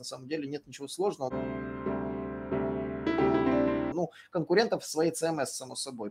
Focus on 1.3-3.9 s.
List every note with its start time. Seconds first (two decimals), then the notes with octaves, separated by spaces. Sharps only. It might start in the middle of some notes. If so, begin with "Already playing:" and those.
Already playing: D2 C3 G3 C5
1.86 D2 C3 G3
2.52 D2 C3 G3
3.07 E4
3.18 D2 C3 G3 G4
3.34 E4
3.46 C4
3.51 D4
3.67 C4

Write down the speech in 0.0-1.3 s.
На самом деле нет ничего сложного.